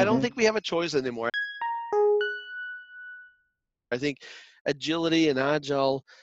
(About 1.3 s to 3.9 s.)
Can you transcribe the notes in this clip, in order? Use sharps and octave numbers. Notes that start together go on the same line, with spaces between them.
G#6
A#5
G#4
F#6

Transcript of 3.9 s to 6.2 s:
I think agility and agile